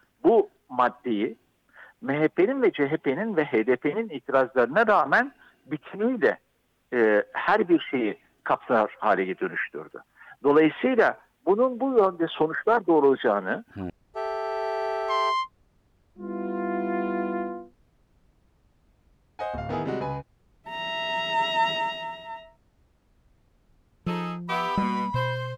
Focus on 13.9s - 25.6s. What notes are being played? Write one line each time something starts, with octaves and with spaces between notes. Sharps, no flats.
G4 A4 E5
C6
G3 B3 E4 F4
C5 D#5 F#5 G#5
D1 F5
D#3 B3 E4 G#4
C3 G3 G#3 F#4
C#2 B4 G#5
E5 A#5
F3 D#4 G#4 A4
B3 G4 E5 B5
B2 G3 A#3
B2 C5